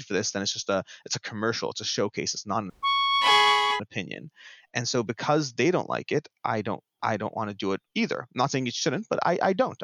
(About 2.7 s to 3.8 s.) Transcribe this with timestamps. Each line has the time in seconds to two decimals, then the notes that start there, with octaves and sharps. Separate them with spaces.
2.83 C#6
3.22 G#4 B5